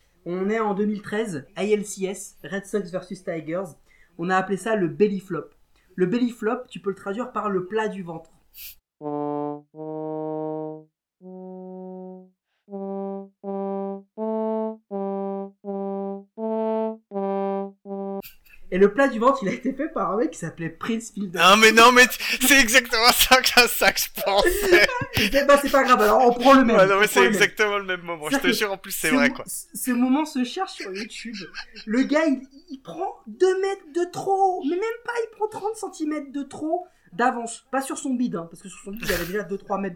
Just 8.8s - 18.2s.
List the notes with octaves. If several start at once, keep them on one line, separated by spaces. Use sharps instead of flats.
D3
D#3
F#3
G3
G3
A3
G3
G3
A3
G3
G3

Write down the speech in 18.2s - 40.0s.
Et le plat du ventre, il a été fait par un mec qui s'appelait Prince Fielder. Non mais non mais c'est exactement ça que, ça que je pensais. Ben, c'est pas grave, alors on prend le même. Ouais, non mais c'est même. exactement le même moment. Je te jure en plus c'est Ce vrai quoi. Ce ce moment se cherche sur YouTube. Le gars, il, il prend 2 mètres de trop. Mais même pas, il prend 30 cm de trop d'avance. Pas sur son bide, hein, parce que sur son bide, il avait déjà 2-3 mètres